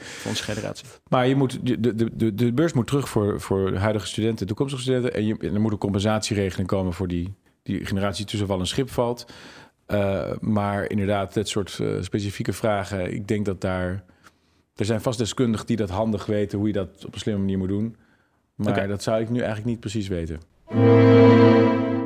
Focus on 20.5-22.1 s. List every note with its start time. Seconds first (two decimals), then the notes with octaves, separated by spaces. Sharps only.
20.73 A2 A#3 C4 E4